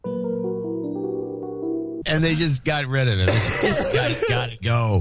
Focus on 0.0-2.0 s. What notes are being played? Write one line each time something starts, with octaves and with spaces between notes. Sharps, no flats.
A#2 F#3 A#3 B4
A#4
F#4
E4
D4
G4
F#4
G4
F#4
E4